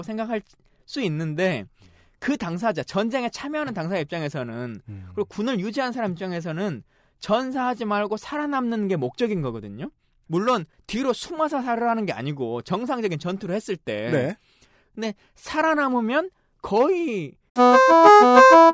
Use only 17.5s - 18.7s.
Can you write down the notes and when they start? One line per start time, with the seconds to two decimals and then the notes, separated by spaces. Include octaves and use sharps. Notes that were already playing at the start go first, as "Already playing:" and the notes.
17.57 B3
17.73 C5
17.89 E4
18.04 G#4
18.21 B3
18.36 C5
18.51 E4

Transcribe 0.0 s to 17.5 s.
생각할 수 있는데 그 당사자 전쟁에 참여하는 당사 입장에서는 그리고 군을 유지한 사람 입장에서는 전사하지 말고 살아남는 게 목적인 거거든요. 물론 뒤로 숨어서 살아라는 게 아니고 정상적인 전투를 했을 때 네. 근데 살아남으면 거의